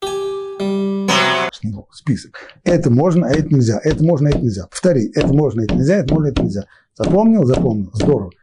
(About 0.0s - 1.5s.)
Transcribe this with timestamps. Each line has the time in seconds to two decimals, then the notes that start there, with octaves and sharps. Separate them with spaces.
0.02 G4 G#5
0.60 G3
1.08 C3 F#3 B3 A#5